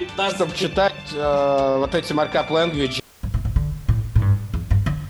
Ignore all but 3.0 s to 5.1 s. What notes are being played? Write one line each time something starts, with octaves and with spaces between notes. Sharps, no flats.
G2
A2
A2
D3
A2
A2
G2
E2
G2
D3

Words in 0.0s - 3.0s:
а, чтобы читать э, вот эти markup language.